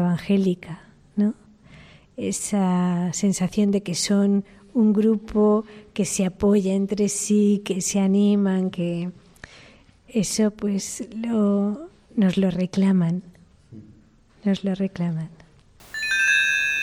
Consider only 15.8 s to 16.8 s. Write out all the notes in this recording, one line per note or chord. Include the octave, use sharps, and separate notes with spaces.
A6
D#7
G6
E7
G#6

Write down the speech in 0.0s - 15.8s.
evangélica, ¿no? esa sensación de que son un grupo que se apoya entre sí, que se animan, que eso pues lo, nos lo reclaman, nos lo reclaman